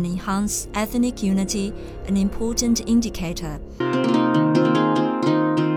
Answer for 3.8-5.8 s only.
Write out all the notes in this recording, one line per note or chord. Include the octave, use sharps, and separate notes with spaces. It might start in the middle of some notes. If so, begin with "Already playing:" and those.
Already playing: C3 D#4 F4 A#4
C4
A#3 F4
D#4
D#3
C4 F4
A#3
D#4 G#4
A#3 C4 F4
D#3 D#4 F4
D#3 C4 F4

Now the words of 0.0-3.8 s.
enhance ethnic unity an important indicator